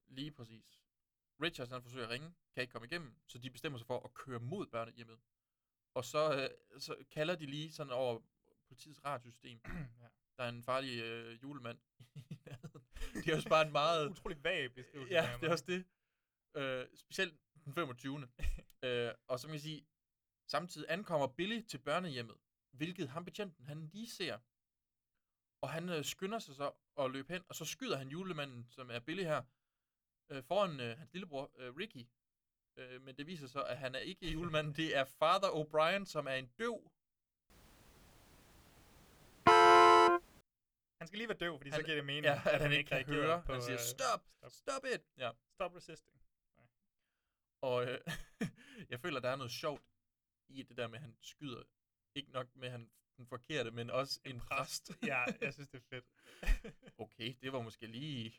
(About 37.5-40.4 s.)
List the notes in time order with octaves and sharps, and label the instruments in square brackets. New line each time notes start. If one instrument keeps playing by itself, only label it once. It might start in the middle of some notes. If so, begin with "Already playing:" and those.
[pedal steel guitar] F4 C5 [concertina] A4 B5